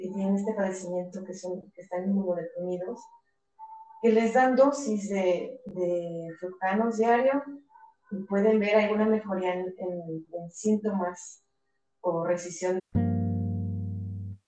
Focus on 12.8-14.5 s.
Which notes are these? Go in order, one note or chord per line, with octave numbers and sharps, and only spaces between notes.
G2 F3 A#3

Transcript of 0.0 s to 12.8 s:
tienen este padecimiento, que, son, que están inmunodeprimidos, que les dan dosis de, de fructanos diario y pueden ver alguna mejoría en, síntomas o rescisión